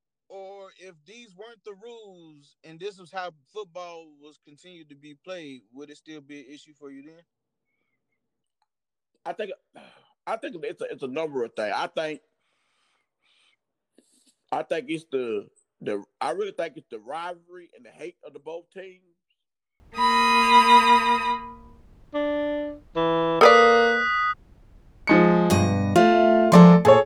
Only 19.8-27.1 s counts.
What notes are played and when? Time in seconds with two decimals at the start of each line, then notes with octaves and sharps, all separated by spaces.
19.97 A#3 B5 D#6
22.14 D4
22.96 E3
23.41 A#3 A4 B4 D5 D#6 F#6 B6
25.07 F3 G#3 C#7
25.50 G2 B2 D#5
25.96 A3 F4
26.52 F3 G#3 A4 A#4 D5 C6
26.85 A#2 G#4 A4 C#5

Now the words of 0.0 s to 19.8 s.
Or if these weren't the rules and this was how football was continued to be played, would it still be an issue for you then? I think I think it's a it's a number of things. I think I think it's the the I really think it's the rivalry and the hate of the both teams.